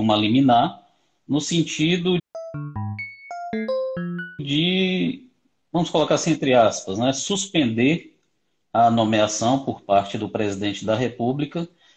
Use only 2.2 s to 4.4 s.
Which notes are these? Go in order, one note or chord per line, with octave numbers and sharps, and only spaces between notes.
E5
D3
G#2
C#7
F5
A3
C5
F3
F#6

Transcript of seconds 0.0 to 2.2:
uma liminar no sentido